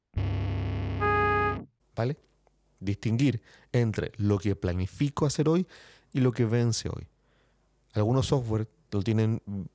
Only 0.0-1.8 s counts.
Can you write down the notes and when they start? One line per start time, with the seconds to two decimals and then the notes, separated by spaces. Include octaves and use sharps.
0.16 C#2 G2 G3
1.01 G#4